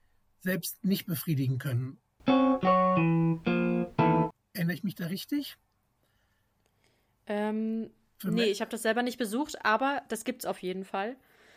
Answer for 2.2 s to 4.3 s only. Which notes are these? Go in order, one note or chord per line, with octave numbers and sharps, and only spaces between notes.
C4 C#4 F#4
F#3 F#4 C#5
E3
F3 A#3
E2 D#3 E3 A#3 E4 A4